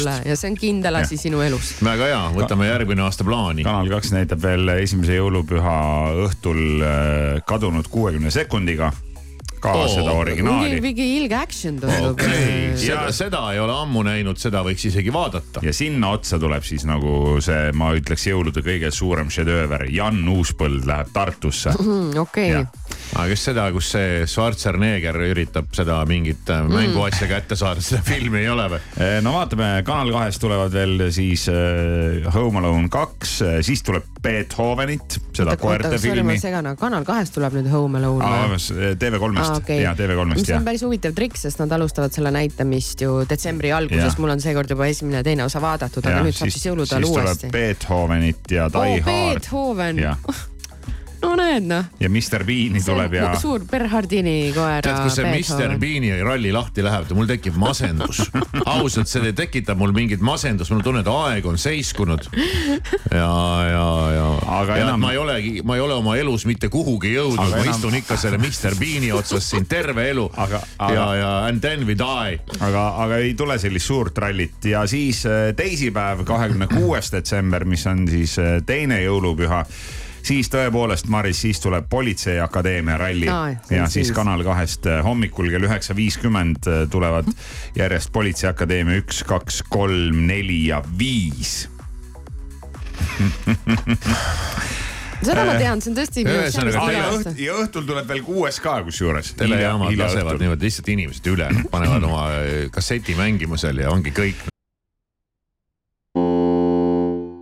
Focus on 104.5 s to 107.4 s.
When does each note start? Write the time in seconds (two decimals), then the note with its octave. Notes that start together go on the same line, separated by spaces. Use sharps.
106.16 F2